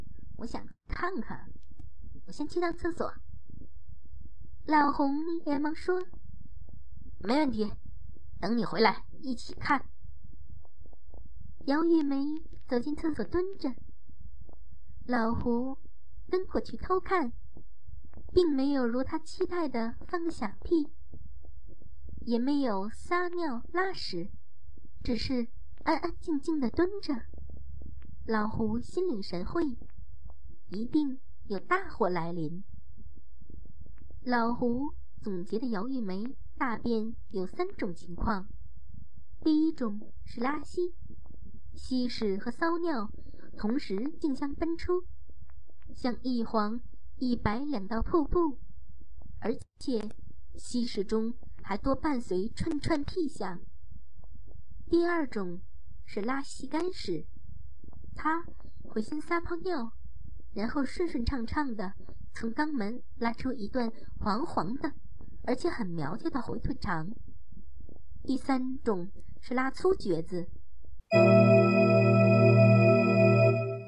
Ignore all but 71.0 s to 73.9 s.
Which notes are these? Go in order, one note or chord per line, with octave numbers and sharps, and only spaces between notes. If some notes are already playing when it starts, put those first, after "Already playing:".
A#2 G3 E5 D#7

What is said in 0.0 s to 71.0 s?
我想看看。我先去趟厕所。”老红连忙说：“没问题，等你回来一起看。”姚玉梅走进厕所蹲着。老胡跟过去偷看，并没有如他期待的放个响屁，也没有撒尿拉屎，只是安安静静的蹲着。老胡心领神会，一定有大祸来临。老胡总结的姚玉梅大便有三种情况：第一种是拉稀，稀屎和骚尿。同时竞相奔出，像一黄一白两道瀑布，而且稀屎中还多伴随串串屁响。第二种是拉稀干屎，它会先撒泡尿，然后顺顺畅畅的从肛门拉出一段黄黄的，而且很苗条的回腿肠。第三种是拉粗橛子，